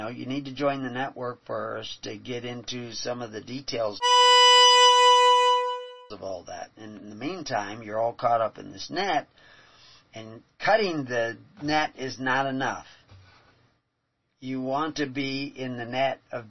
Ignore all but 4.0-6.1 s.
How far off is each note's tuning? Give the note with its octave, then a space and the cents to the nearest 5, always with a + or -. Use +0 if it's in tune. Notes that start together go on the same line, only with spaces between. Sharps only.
B4 +5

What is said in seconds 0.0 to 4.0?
know, you need to join the network first to get into some of the details